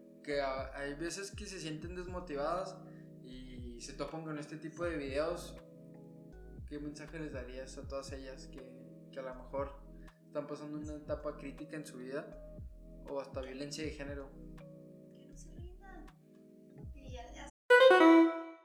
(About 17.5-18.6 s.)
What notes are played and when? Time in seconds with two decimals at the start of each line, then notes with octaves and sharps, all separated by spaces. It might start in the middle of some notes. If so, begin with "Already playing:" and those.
17.70 B4
17.80 C5
17.90 F#4
18.00 E4